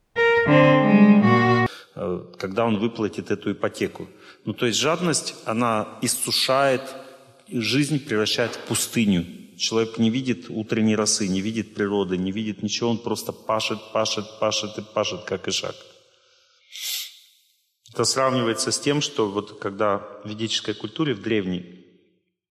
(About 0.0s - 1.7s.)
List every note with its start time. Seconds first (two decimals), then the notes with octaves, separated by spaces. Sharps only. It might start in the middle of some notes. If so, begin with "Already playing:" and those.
0.17 A#4
0.46 D3 C4
0.81 G3 G#3
1.25 A#2 F#4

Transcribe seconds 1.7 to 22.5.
э, когда он выплатит эту ипотеку. Ну, то есть жадность, она иссушает, жизнь превращает в пустыню. Человек не видит утренней росы, не видит природы, не видит ничего, он просто пашет, пашет, пашет и пашет, как и шаг. Это сравнивается с тем, что вот когда в ведической культуре, в древней,